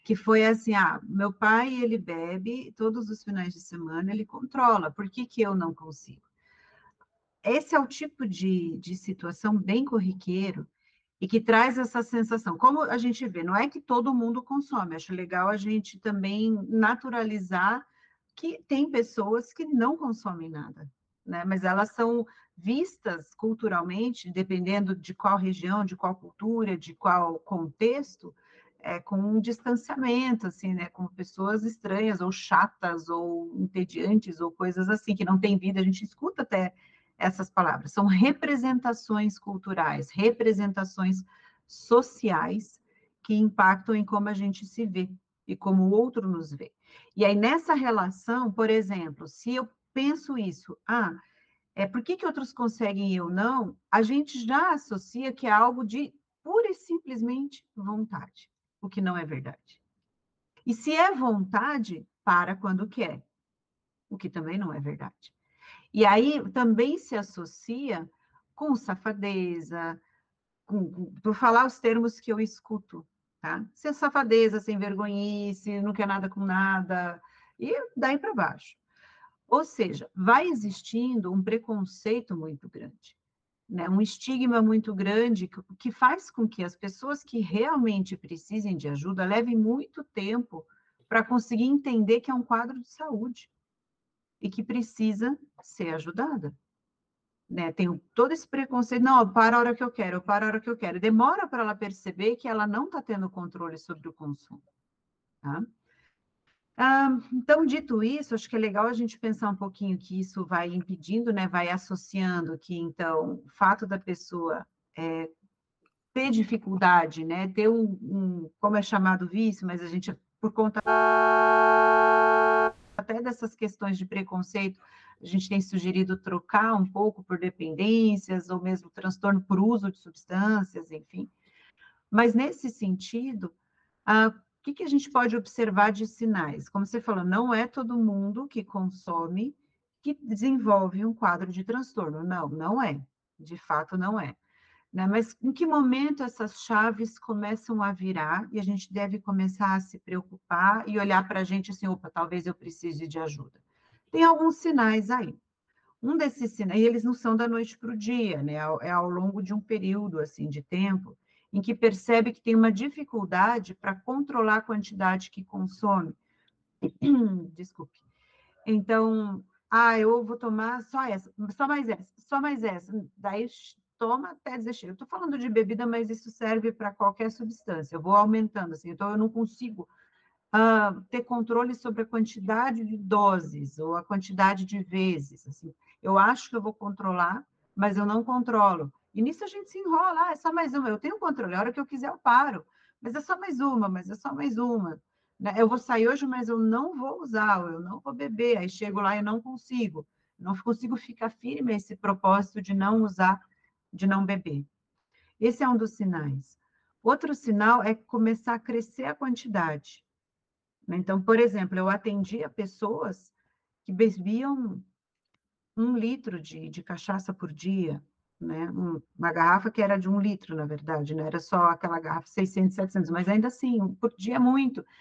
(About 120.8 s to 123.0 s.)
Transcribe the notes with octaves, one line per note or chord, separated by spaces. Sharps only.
A3 F#4 A4 G#5 F6 G6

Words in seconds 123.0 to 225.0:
até dessas questões de preconceito, a gente tem sugerido trocar um pouco por dependências, ou mesmo transtorno por uso de substâncias, enfim. Mas, nesse sentido, ah, o que, que a gente pode observar de sinais? Como você falou, não é todo mundo que consome que desenvolve um quadro de transtorno. Não, não é. De fato, não é. Né? Mas em que momento essas chaves começam a virar e a gente deve começar a se preocupar e olhar para a gente assim, opa, talvez eu precise de ajuda. Tem alguns sinais aí. Um desses sinais, e eles não são da noite para o dia, né? É ao longo de um período assim de tempo em que percebe que tem uma dificuldade para controlar a quantidade que consome. Desculpe. Então, ah, eu vou tomar só essa, só mais essa, só mais essa. Daí toma até desistir. Eu estou falando de bebida, mas isso serve para qualquer substância. Eu vou aumentando, assim, então eu não consigo uh, ter controle sobre a quantidade de doses ou a quantidade de vezes. Assim. Eu acho que eu vou controlar, mas eu não controlo. E nisso a gente se enrola, ah, é só mais uma, eu tenho controle, a hora que eu quiser eu paro, mas é só mais uma, mas é só mais uma. Né? Eu vou sair hoje, mas eu não vou usar, eu não vou beber, aí chego lá e não consigo, não consigo ficar firme esse propósito de não usar, de não beber. Esse é um dos sinais. Outro sinal é começar a crescer a quantidade. Né? Então, por exemplo, eu atendia pessoas que bebiam um litro de, de cachaça por dia, né? Uma garrafa que era de um litro, na verdade, não né? era só aquela garrafa 600, 700, mas ainda assim, por dia é muito.